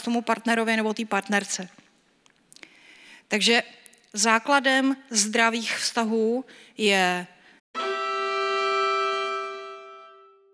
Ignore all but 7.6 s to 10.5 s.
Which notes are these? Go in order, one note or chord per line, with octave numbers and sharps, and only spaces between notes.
G4 E5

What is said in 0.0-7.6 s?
tomu partnerovi nebo té partnerce. Takže základem zdravých vztahů je